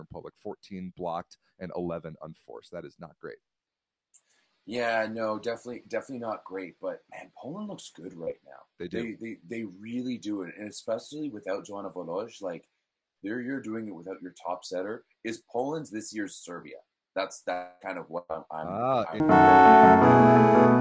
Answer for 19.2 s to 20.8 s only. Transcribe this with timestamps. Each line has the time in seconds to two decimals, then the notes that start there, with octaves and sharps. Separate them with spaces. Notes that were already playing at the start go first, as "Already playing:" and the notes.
Already playing: D#3
19.29 F#2 F#4 A4
19.47 C#4
19.65 A3
19.83 F#2
20.01 B2 E4 G#4
20.19 A3
20.36 A3
20.55 B2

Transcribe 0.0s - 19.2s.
Republic, 14 blocked and 11 unforced. That is not great. Yeah, no, definitely, definitely not great. But man, Poland looks good right now. They do. They they, they really do it, and especially without Joanna Wołosz, like there you're doing it without your top setter. Is Poland's this year's Serbia? That's that kind of what I'm. I'm ah, I'm